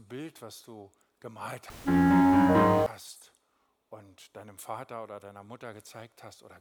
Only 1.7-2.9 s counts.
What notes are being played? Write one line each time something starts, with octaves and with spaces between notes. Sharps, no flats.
F2 C#4
F#2
F#3
G2
D#3
G#2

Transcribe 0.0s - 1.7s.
Bild, was du gemalt